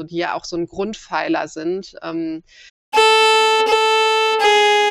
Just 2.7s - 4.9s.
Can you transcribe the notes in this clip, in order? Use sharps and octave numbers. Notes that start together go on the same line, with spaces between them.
A4
A4
G#4